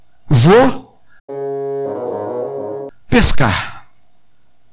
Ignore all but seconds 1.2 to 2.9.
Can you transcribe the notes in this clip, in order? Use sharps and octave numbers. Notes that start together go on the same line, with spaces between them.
C#3
G#2
B2
F#2
G#2
B2
C#3
G#2
C#3